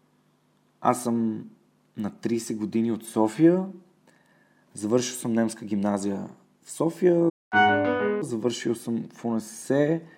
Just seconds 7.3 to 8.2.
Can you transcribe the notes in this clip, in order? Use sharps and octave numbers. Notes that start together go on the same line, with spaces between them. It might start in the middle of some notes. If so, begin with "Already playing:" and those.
G#2 F#5
D4
B3
G#3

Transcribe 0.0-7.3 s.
аз съм на 30 години от София. Завършил съм немска гимназия в София,